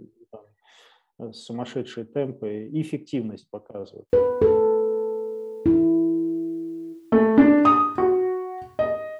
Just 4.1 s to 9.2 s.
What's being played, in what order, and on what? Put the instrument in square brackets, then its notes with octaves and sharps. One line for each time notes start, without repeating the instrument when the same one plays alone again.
[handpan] B4
A4
E4
[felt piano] A3
D4
D#6
F#4
D#5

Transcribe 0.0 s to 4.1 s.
там, э, сумасшедшие темпы и эффективность показывают.